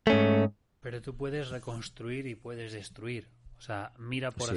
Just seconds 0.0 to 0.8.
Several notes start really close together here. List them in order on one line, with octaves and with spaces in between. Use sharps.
A3 C#4 G#2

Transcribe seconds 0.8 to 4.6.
Pero tú puedes reconstruir y puedes destruir. O sea, mira, por Sí.